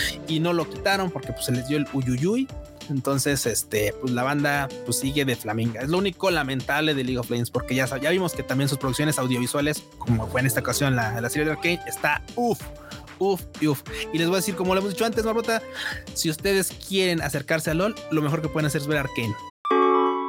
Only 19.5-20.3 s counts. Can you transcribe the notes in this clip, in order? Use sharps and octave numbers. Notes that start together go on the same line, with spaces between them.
D6
C#4 F#4 A4 C#6
C#6
B5
C#6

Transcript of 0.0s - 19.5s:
y no lo quitaron porque pues, se les dio el uyuyuy. Entonces, este, pues la banda pues sigue de Flaminga. Es lo único lamentable de League of Legends, porque ya, ya vimos que también sus producciones audiovisuales, como fue en esta ocasión la, la serie de Arcane, está uff. Uf y uf. Y les voy a decir, como lo hemos dicho antes, Marbota, si ustedes quieren acercarse a LOL, lo mejor que pueden hacer es ver Arcane.